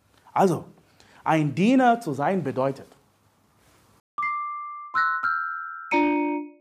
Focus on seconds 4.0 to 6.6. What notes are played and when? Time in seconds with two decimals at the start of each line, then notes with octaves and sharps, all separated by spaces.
4.18 D6 C7
4.94 C6 E6 F#6 A#6
5.23 E6 F6 G6
5.91 D4 F4 D5 A#5 C#7 D#7